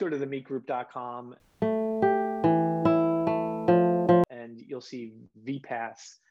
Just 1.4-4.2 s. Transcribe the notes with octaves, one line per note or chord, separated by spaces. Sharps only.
A3
G4
E3
E4
A3
F3
F3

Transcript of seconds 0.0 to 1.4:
go to the meetgroup.com